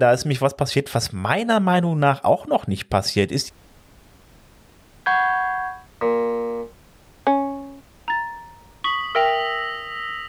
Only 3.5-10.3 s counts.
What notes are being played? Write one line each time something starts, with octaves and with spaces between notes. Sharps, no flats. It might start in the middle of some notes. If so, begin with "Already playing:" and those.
F#5 B5 C#6 G6 G#6
A#2
C#4
A#5 A6
C#6 D#6 B6 F#7
A#4 E5 G5 E6 A#6 F7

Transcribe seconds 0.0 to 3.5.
Da ist nämlich was passiert, was meiner Meinung nach auch noch nicht passiert ist.